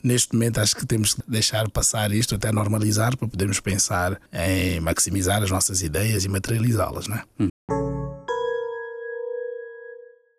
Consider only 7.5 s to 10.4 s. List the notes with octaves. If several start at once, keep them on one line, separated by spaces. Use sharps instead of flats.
A#1 C#3 A4 C#5
A#4 B4 G#6